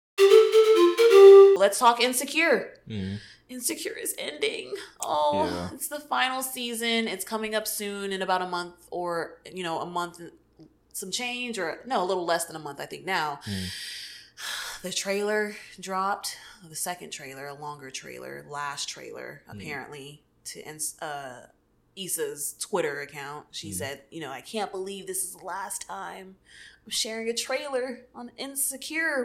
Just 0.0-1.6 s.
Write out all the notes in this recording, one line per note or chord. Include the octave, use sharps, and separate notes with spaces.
G4
A4
A4
A4
F4
A#4
G4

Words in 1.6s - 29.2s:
let's talk Insecure. Insecure is ending. Oh, Yeah. it's the final season. It's coming up soon in about a month or, you know, a month some change or no, a little less than a month, I think now. The trailer dropped, the second trailer, a longer trailer, last trailer, apparently, to uh, Issa's Twitter account. She mm. said, you know, I can't believe this is the last time I'm sharing a trailer on Insecure